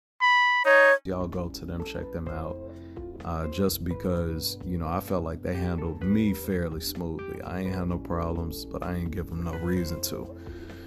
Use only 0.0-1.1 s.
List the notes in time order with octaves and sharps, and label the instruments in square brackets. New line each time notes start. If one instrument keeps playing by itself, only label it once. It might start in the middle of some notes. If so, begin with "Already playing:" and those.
[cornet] B5
[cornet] D#4 [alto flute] C#5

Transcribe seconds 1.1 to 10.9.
Y'all go to them, check them out. Uh, just because you know I felt like they handled me fairly smoothly. I ain't had no problems, but I ain't give them no reason to.